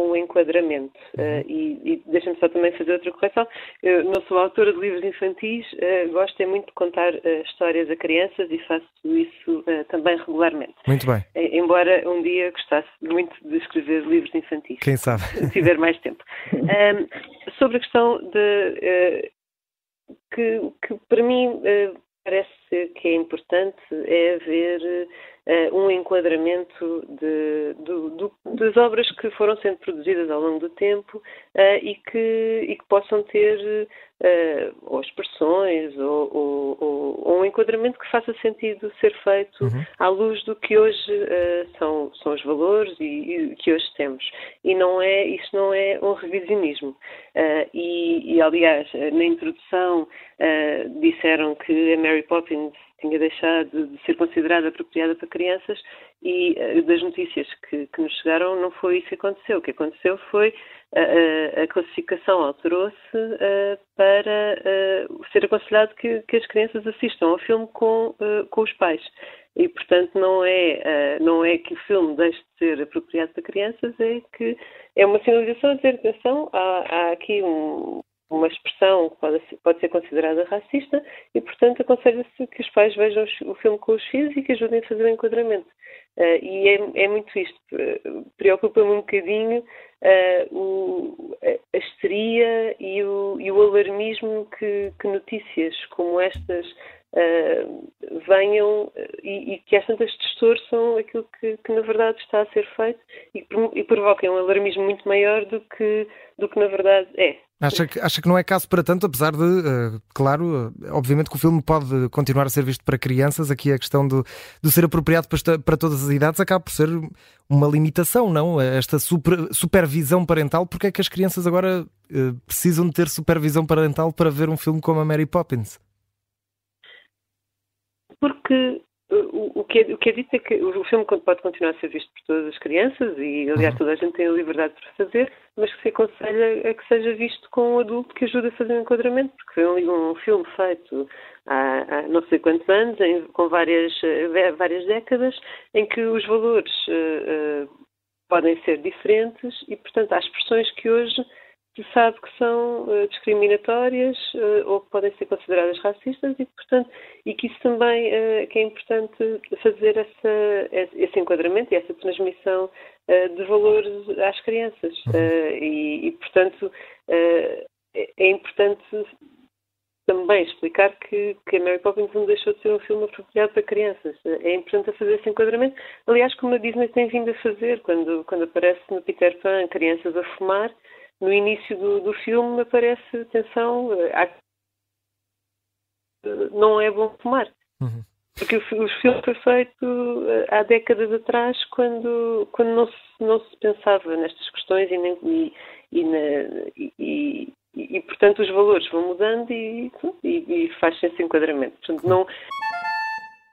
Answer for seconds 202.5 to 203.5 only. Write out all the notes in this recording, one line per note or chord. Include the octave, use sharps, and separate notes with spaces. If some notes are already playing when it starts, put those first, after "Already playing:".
C#6
A5
F5
A5